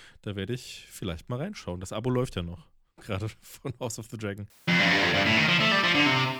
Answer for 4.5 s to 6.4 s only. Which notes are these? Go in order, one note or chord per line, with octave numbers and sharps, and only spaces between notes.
F2
G2
F2
G2
F2
G2
A2
D#3
F3
A3
G3
F3
D3
C3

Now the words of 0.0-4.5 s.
Da werde ich vielleicht mal reinschauen. Das Abo läuft ja noch. Gerade von House of the Dragon.